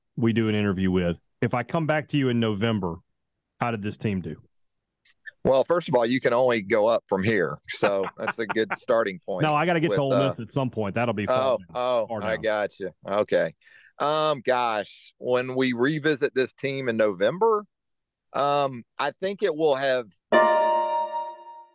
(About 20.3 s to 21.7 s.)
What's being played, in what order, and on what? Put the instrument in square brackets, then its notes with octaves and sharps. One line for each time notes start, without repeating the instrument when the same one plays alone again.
[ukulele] F4 D5 D#5 [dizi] A#5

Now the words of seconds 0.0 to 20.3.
we do an interview with. If I come back to you in November, how did this team do? Well, first of all, you can only go up from here, so that's a good starting point. no, I got to get with, to Ole Miss uh, at some point. That'll be fun. Oh, oh, I got you. Okay. Um, gosh, when we revisit this team in November, um, I think it will have